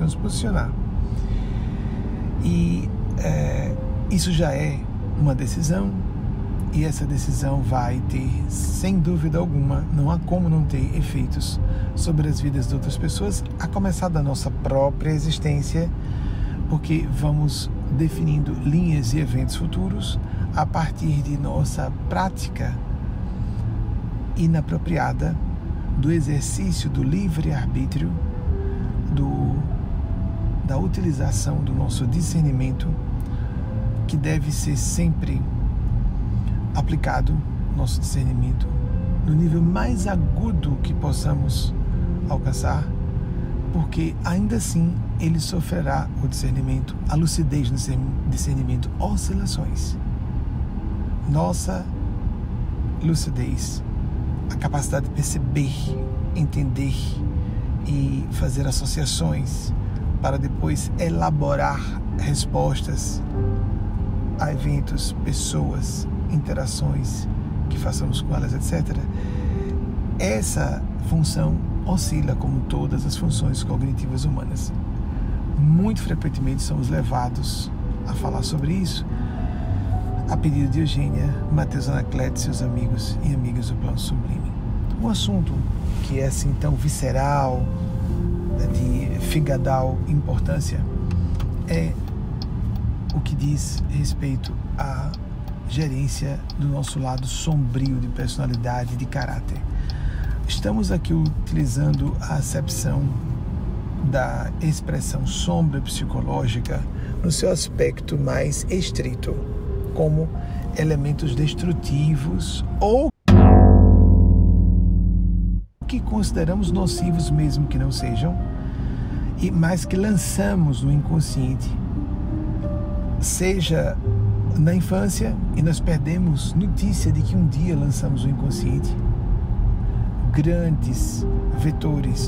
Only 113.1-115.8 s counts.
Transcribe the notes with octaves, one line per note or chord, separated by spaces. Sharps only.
G1 F2